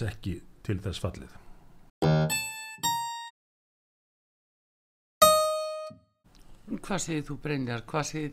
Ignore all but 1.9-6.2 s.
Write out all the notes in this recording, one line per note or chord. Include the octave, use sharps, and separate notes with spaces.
D#2
A5
A#5
D#5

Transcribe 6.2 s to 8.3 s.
Hvað segir þú Brynjar, hvað segir